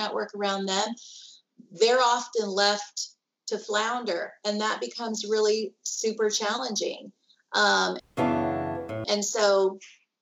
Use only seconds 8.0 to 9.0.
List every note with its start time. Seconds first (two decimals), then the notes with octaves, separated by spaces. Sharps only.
8.17 F#2 C#3 E3 B3 D4
8.89 A2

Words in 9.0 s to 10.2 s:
and so